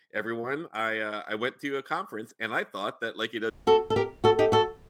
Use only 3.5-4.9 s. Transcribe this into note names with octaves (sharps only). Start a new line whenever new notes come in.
F#4 A4
A4
G4 A#4
F#4 A4
D#4 G4
F#4 A4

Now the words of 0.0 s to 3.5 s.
everyone, I uh, I went to a conference, and I thought that like you know